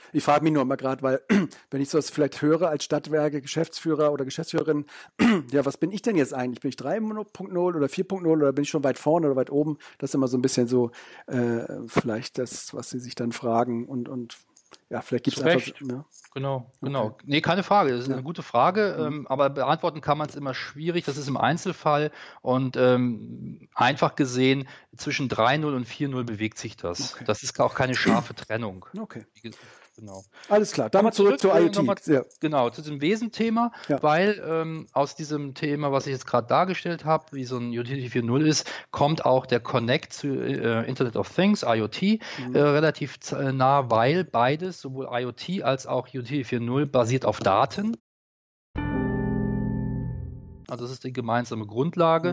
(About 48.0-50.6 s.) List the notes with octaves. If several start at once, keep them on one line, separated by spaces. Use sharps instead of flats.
E1 A#1 D4
G#3 C4 G4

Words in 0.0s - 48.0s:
Ich frage mich nur mal gerade, weil wenn ich sowas vielleicht höre als Stadtwerke, Geschäftsführer oder Geschäftsführerin, ja, was bin ich denn jetzt eigentlich? Bin ich 3.0 oder 4.0 oder bin ich schon weit vorne oder weit oben? Das ist immer so ein bisschen so äh, vielleicht das, was sie sich dann fragen und, und ja, vielleicht gibt es einfach. Ja. Genau, genau. Okay. Nee, keine Frage. Das ist ja. eine gute Frage, mhm. ähm, aber beantworten kann man es immer schwierig. Das ist im Einzelfall und ähm, einfach gesehen zwischen 3-0 und 4-0 bewegt sich das. Okay. Das ist auch keine scharfe Trennung. Okay. Genau. Alles klar, mal zurück, zurück zur IoT. Ja. Genau, zu diesem Wesenthema, ja. weil ähm, aus diesem Thema, was ich jetzt gerade dargestellt habe, wie so ein Utility 4.0 ist, kommt auch der Connect zu äh, Internet of Things, IoT, mhm. äh, relativ äh, nah, weil beides, sowohl IoT als auch Utility 4.0, basiert auf Daten.